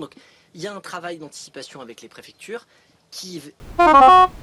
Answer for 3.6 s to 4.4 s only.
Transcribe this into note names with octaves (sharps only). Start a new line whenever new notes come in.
F4
D#4
C#4
C4
F#4